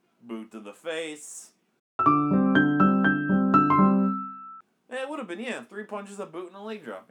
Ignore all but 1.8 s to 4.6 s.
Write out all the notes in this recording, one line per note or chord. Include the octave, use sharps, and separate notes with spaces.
E6
D3 D6
G3 C4
D3 G6
G3 C4 E6
D3 G6
G3 C4
D3 E6
C6
G3 C4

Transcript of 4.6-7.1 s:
Eh, it would have been, yeah, three punches, a boot, and a leg drop.